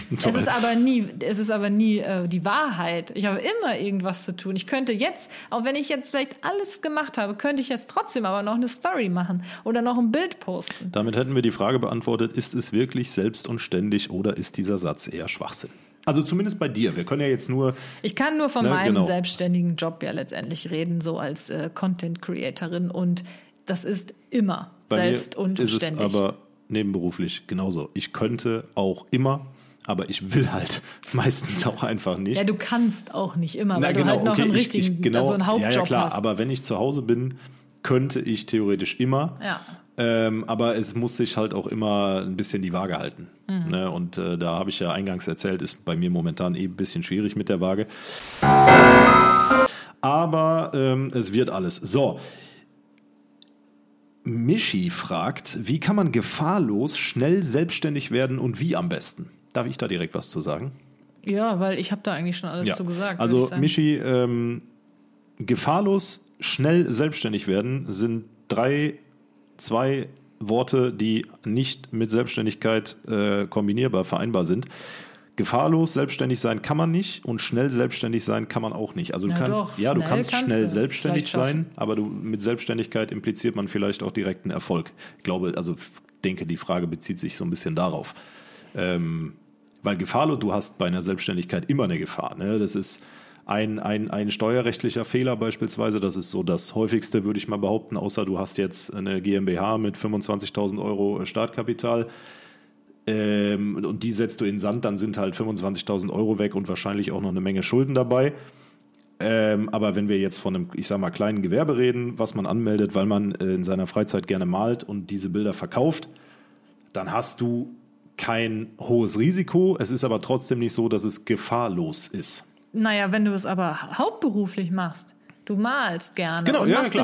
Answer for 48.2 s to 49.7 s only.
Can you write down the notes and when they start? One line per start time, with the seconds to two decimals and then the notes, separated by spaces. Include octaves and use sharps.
48.42 C#2
48.67 A1 B2 F#3
49.07 D#6 E6
49.50 C4 F6